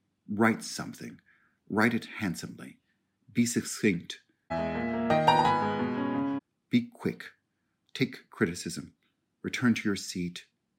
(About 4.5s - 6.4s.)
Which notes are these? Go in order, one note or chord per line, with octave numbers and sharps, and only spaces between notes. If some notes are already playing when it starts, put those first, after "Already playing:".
Already playing: E2 E5 G#5
G#3
A#2
A#3
D#3 D#5 G5
B3 G5 A#5
A#5
G#2 G#5 B5
G#3
B2
C#4
C#3